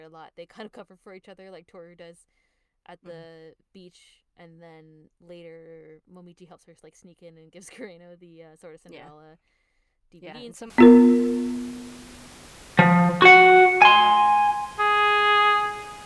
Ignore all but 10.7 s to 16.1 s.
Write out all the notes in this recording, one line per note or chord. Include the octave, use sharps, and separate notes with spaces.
B3 F4 A#4
F3
F#4 F#5
G#5 C6
G#4